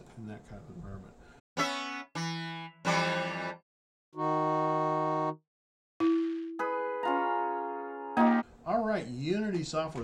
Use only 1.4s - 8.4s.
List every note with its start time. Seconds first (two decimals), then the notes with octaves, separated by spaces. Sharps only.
1.57 B3 C#4 E5
2.15 E3
2.85 F2 E3 G3
4.15 D#3 D#4 F#4
6.00 E4
6.59 G#4 B4
7.03 C#4 F4 A#5
8.17 A#3 D#4 F4 G4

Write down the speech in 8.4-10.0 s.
All right, Unity software.